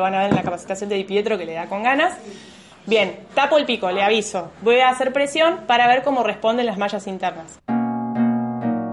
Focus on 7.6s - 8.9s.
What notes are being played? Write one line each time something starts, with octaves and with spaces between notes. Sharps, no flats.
B2 A#3 C#4 F#4
B2 A#3 C#4 F#4
A#2 F#3 A#3 D#4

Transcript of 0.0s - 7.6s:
van a ver en la capacitación de Di Pietro que le da con ganas. Bien, tapo el pico, le aviso. Voy a hacer presión para ver cómo responden las mallas internas.